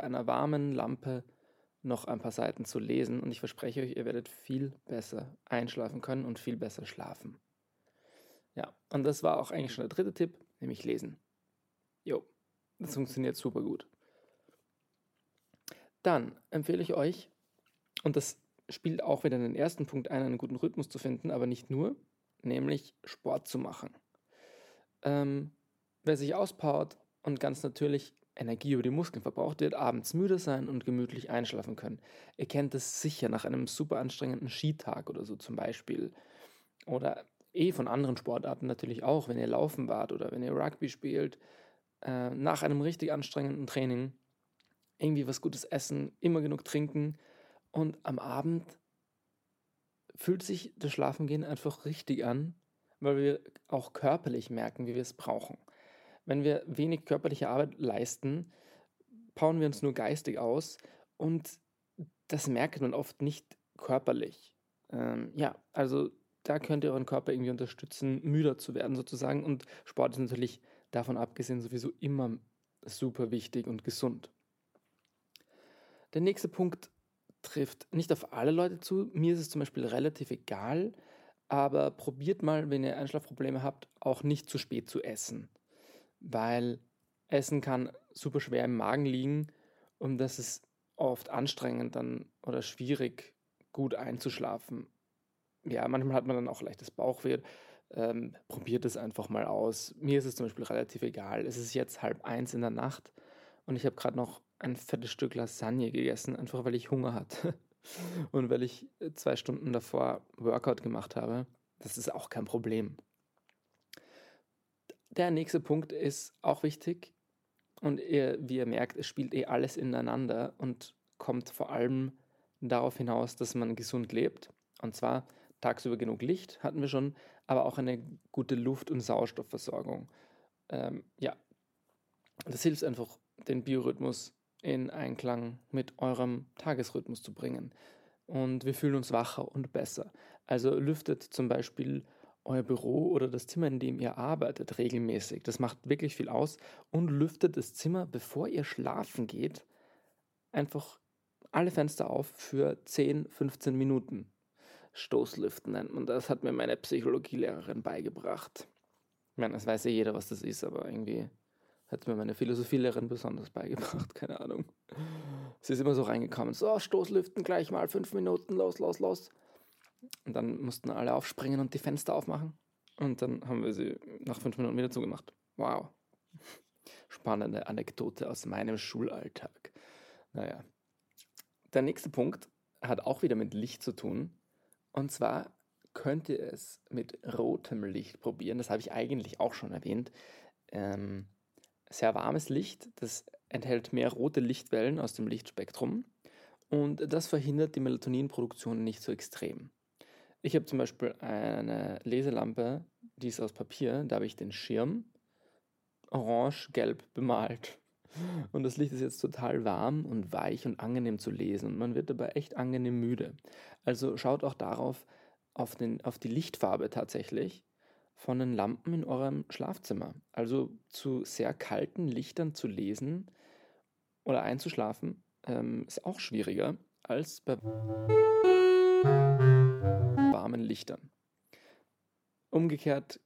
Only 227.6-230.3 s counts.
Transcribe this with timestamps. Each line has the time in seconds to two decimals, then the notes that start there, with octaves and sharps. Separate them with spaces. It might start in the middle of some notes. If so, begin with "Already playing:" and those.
227.62 A2
227.87 A2
228.09 A4
228.44 F#4
229.04 C#3
229.36 C3
229.82 G2
229.99 B2
230.17 C#4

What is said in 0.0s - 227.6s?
einer warmen Lampe noch ein paar Seiten zu lesen und ich verspreche euch, ihr werdet viel besser einschlafen können und viel besser schlafen. Ja, und das war auch eigentlich schon der dritte Tipp, nämlich lesen. Jo, Das funktioniert super gut. Dann empfehle ich euch, und das spielt auch wieder in den ersten Punkt ein, einen guten Rhythmus zu finden, aber nicht nur, nämlich Sport zu machen. Ähm, wer sich auspowert und ganz natürlich Energie über die Muskeln verbraucht, wird abends müde sein und gemütlich einschlafen können. Ihr kennt es sicher nach einem super anstrengenden Skitag oder so zum Beispiel. Oder eh von anderen Sportarten natürlich auch, wenn ihr laufen wart oder wenn ihr Rugby spielt. Äh, nach einem richtig anstrengenden Training irgendwie was Gutes essen, immer genug trinken und am Abend fühlt sich das Schlafengehen einfach richtig an, weil wir auch körperlich merken, wie wir es brauchen. Wenn wir wenig körperliche Arbeit leisten, bauen wir uns nur geistig aus und das merkt man oft nicht körperlich. Ähm, ja, also da könnt ihr euren Körper irgendwie unterstützen, müder zu werden sozusagen und Sport ist natürlich davon abgesehen sowieso immer super wichtig und gesund. Der nächste Punkt trifft nicht auf alle Leute zu. Mir ist es zum Beispiel relativ egal, aber probiert mal, wenn ihr Einschlafprobleme habt, auch nicht zu spät zu essen, weil Essen kann super schwer im Magen liegen und das ist oft anstrengend dann oder schwierig, gut einzuschlafen. Ja, manchmal hat man dann auch leichtes Bauchweh. Ähm, probiert es einfach mal aus. Mir ist es zum Beispiel relativ egal. Es ist jetzt halb eins in der Nacht und ich habe gerade noch ein fettes Stück Lasagne gegessen, einfach weil ich Hunger hatte. Und weil ich zwei Stunden davor Workout gemacht habe. Das ist auch kein Problem. Der nächste Punkt ist auch wichtig. Und ihr, wie ihr merkt, es spielt eh alles ineinander und kommt vor allem darauf hinaus, dass man gesund lebt. Und zwar tagsüber genug Licht, hatten wir schon, aber auch eine gute Luft- und Sauerstoffversorgung. Ähm, ja, das hilft einfach, den Biorhythmus in Einklang mit eurem Tagesrhythmus zu bringen. Und wir fühlen uns wacher und besser. Also lüftet zum Beispiel euer Büro oder das Zimmer, in dem ihr arbeitet, regelmäßig. Das macht wirklich viel aus. Und lüftet das Zimmer, bevor ihr schlafen geht, einfach alle Fenster auf für 10, 15 Minuten. Stoßlüften nennt man das, hat mir meine Psychologielehrerin beigebracht. Ich meine, das weiß ja jeder, was das ist, aber irgendwie hat mir meine Philosophielehrerin besonders beigebracht, keine Ahnung. Sie ist immer so reingekommen, so Stoßlüften gleich mal, fünf Minuten, los, los, los. Und dann mussten alle aufspringen und die Fenster aufmachen. Und dann haben wir sie nach fünf Minuten wieder zugemacht. Wow. Spannende Anekdote aus meinem Schulalltag. Naja. Der nächste Punkt hat auch wieder mit Licht zu tun. Und zwar könnt ihr es mit rotem Licht probieren. Das habe ich eigentlich auch schon erwähnt. Ähm, sehr warmes Licht, das enthält mehr rote Lichtwellen aus dem Lichtspektrum und das verhindert die Melatoninproduktion nicht so extrem. Ich habe zum Beispiel eine Leselampe, die ist aus Papier, da habe ich den Schirm orange-gelb bemalt. Und das Licht ist jetzt total warm und weich und angenehm zu lesen und man wird dabei echt angenehm müde. Also schaut auch darauf, auf, den, auf die Lichtfarbe tatsächlich von den Lampen in eurem Schlafzimmer. Also zu sehr kalten Lichtern zu lesen oder einzuschlafen ähm, ist auch schwieriger als bei